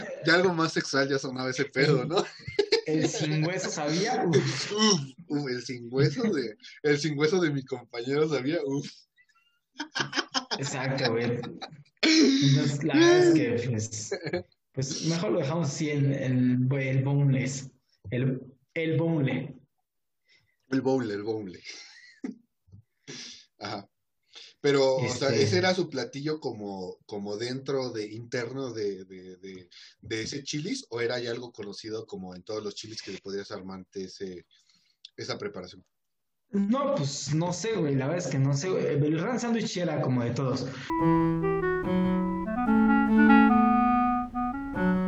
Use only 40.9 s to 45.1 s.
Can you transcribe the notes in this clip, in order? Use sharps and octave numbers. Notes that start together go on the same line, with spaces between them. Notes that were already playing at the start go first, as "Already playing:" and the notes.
Already playing: E4
E3
G4
F#4
F#3 E4
A3
B3
A3 C#4
C#4
A3
D4
C#4
B3
B3
C#4
F#3 D4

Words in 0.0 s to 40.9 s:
ya algo más sexual, ya sonaba ese pedo, ¿no? El sin hueso sabía. uf, Uf, Uf, el sin hueso de, el sin hueso de mi compañero sabía, uf. Exacto, güey. Entonces, la verdad es que, pues, pues mejor lo dejamos así, el, el, el boneless. El, el boneless. El bowl, el bowl. Ajá. Pero, o sea, Este- ese era su platillo como, como dentro de, interno de, de, de, de ese chilis, o era ya algo conocido como en todos los chilis que le podrías armarte ese, esa preparación. No, pues no sé, güey. La verdad es que no sé. güey. El Ram Sandwich era como de todos.